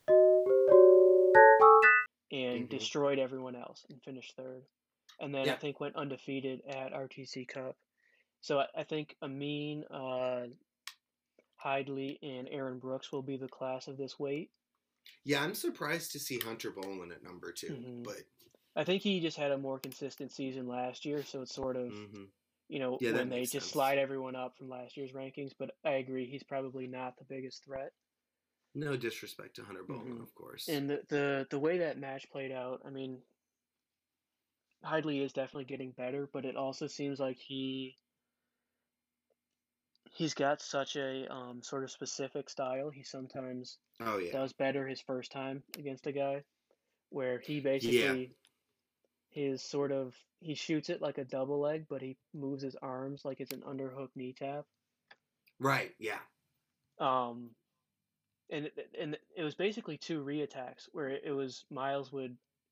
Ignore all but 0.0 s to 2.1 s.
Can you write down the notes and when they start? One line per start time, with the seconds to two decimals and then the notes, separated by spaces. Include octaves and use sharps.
0.08 F#4 D#5
0.46 G4 C5
0.68 F#4 G4 C#5 D5
1.35 A4 C#5 A5 F#6 G#6 A#6
1.60 A4 G5 G#5 C#6 D#6 E6
1.82 D#6 F#6 A6 B6 E7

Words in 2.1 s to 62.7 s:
and Mhm. destroyed everyone else and finished third. And then I think went undefeated at RTC Cup. So I, I think Amine, uh, Hidlay, and Aaron Brooks will be the class of this weight. Yeah, I'm surprised to see Hunter Bolin at number 2 Mhm. but I think he just had a more consistent season last year, so it's sort of mhm. you know Yeah, when they just sense. slide everyone up from last year's rankings. But I agree, he's probably not the biggest threat. no disrespect to Hunter Bolin, Mhm. of course. And the, the the way that match played out, I mean, Hidlay is definitely getting better, but it also seems like he he's got such a um, sort of specific style. He sometimes oh yeah, does better his first time against a guy, where he basically his sort of he shoots it like a double leg, but he moves his arms like it's an underhook knee tap. right. Yeah, Um, and and it was basically two reattacks where it was Myles would